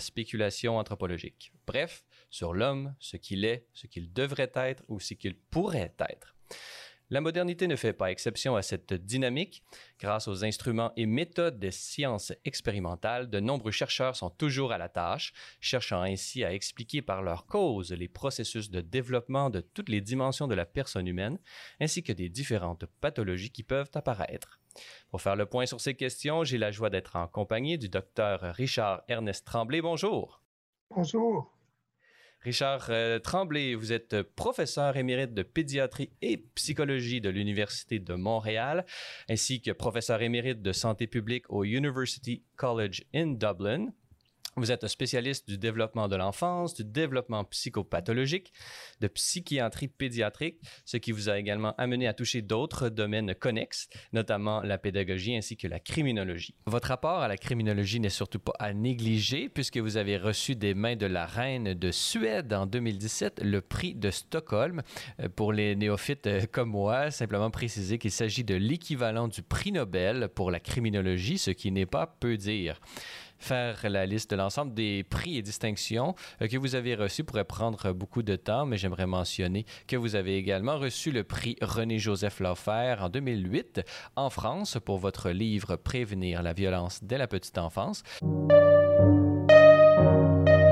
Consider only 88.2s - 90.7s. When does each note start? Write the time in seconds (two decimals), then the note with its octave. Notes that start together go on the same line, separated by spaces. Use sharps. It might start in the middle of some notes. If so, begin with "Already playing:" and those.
Already playing: G2 D#3 F#3
88.50 D5
88.99 G2 D3 F#3
89.49 D#5
89.97 F#2 D#3 F#3
90.47 D#5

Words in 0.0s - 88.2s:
spéculation anthropologique. Bref, sur l'homme, ce qu'il est, ce qu'il devrait être ou ce qu'il pourrait être. La modernité ne fait pas exception à cette dynamique. Grâce aux instruments et méthodes des sciences expérimentales, de nombreux chercheurs sont toujours à la tâche, cherchant ainsi à expliquer par leurs causes les processus de développement de toutes les dimensions de la personne humaine, ainsi que des différentes pathologies qui peuvent apparaître. Pour faire le point sur ces questions, j'ai la joie d'être en compagnie du docteur Richard Ernest Tremblay. Bonjour. Bonjour. Richard euh, Tremblay, vous êtes professeur émérite de pédiatrie et psychologie de l'Université de Montréal, ainsi que professeur émérite de santé publique au University College in Dublin. Vous êtes un spécialiste du développement de l'enfance, du développement psychopathologique, de psychiatrie pédiatrique, ce qui vous a également amené à toucher d'autres domaines connexes, notamment la pédagogie ainsi que la criminologie. Votre rapport à la criminologie n'est surtout pas à négliger puisque vous avez reçu des mains de la reine de Suède en 2017 le prix de Stockholm. Euh, pour les néophytes euh, comme moi, simplement préciser qu'il s'agit de l'équivalent du prix Nobel pour la criminologie, ce qui n'est pas peu dire faire la liste de l'ensemble des prix et distinctions euh, que vous avez reçus pourrait prendre beaucoup de temps, mais j'aimerais mentionner que vous avez également reçu le prix René-Joseph Laffer en 2008 en France pour votre livre Prévenir la violence dès la petite enfance,